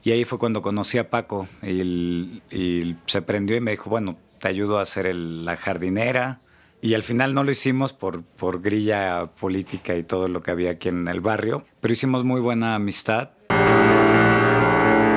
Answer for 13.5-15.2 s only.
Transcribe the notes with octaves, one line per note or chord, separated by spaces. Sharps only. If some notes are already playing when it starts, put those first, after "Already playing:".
Already playing: A#1 A2 G3
A2
A2
A#1
A#1
A#1
A2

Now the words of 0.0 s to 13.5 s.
Y ahí fue cuando conocí a Paco y, se prendió y me dijo, bueno, te ayudo a hacer la jardinera. Y al final no lo hicimos por, por grilla política y todo lo que había aquí en el barrio, pero hicimos muy buena amistad,